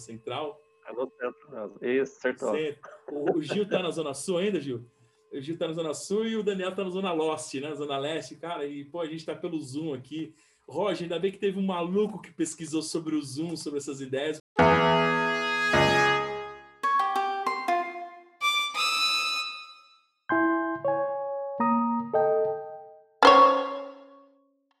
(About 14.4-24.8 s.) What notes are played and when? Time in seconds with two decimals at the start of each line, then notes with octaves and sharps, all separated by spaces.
14.59 E2 B3 G#4
15.73 C#2
16.83 C#5
16.99 G4
17.16 G4
17.46 C6
17.68 F4
18.41 D6
18.75 D#6 E6
20.29 E4 G#5 C6 G6
20.85 C#5 G#5
21.60 A#3 A#5 D#6
22.14 A4 D#5 G5
23.23 C#4 C5 C#5